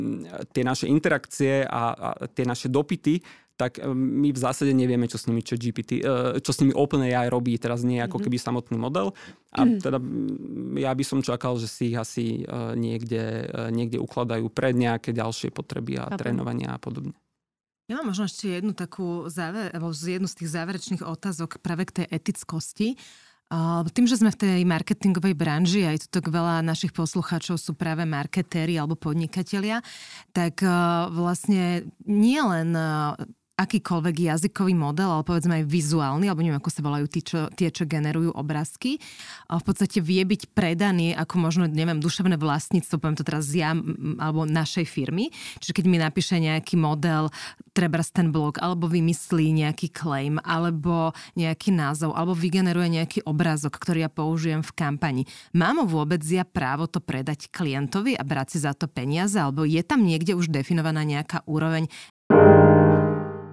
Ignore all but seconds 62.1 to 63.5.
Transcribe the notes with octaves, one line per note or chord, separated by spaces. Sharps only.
G2 D#3 G#3